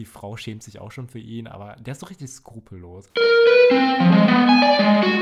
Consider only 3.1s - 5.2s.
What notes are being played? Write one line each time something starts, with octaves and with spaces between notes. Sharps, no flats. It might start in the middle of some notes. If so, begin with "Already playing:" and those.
A#4
B4
C4
F3
G#3
B3
G#5
D5
G#3
F#4